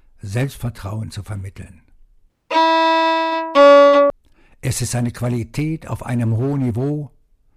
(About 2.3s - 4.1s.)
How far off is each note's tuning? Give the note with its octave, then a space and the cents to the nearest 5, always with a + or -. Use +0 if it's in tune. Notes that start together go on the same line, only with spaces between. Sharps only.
E4 -20
C#4 +40